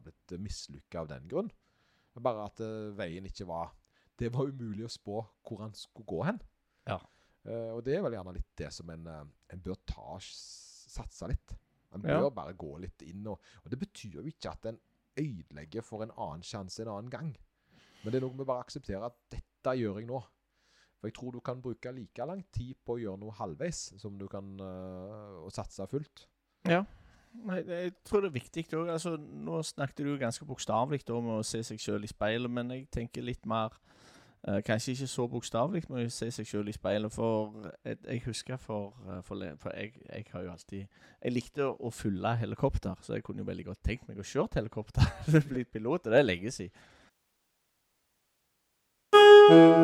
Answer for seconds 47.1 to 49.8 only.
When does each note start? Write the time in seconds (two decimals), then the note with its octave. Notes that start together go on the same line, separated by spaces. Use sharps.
49.14 G#4
49.50 E3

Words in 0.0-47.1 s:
blitt uh, mislykka av den grunn. Bare at uh, veien ikke var Det var umulig å spå hvor han skulle gå hen. Ja. Eh, og det er vel gjerne litt det som en, eh, en bør ta satse litt. En bør Ja. bare gå litt inn. Og, og det betyr jo ikke at en ødelegger for en annen sjanse en annen gang. Men det er noe med bare å akseptere at dette gjør jeg nå. For jeg tror du kan bruke like lang tid på å gjøre noe halvveis som du kan øh, satse fullt. Ja. Nei, jeg tror det er viktig òg. Altså, nå snakket du ganske bokstavelig om å se seg sjøl i speilet, men jeg tenker litt mer eh, Kanskje ikke så bokstavelig med å se seg sjøl i speilet, for jeg, jeg husker for, eh, for, for jeg, jeg har jo alltid Jeg likte å fylle helikopter, så jeg kunne jo veldig godt tenkt meg å kjøre helikopter. Blitt pilot, og det er lenge siden.